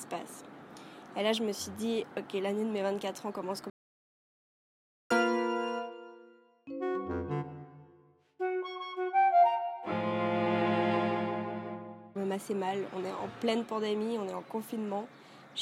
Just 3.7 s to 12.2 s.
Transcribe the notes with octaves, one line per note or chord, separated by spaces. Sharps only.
A#3 F4 B4 F6
C#4 E4 C5
F#4
G3 B4 C#6
F2 F4 B4
D3 C#4 F4 A4
F#4
C#6
C#6
F#4
G5
F5
A#5
A2 F3 G#3 F4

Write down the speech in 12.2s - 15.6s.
même assez mal. On est en pleine pandémie, on est en confinement. Je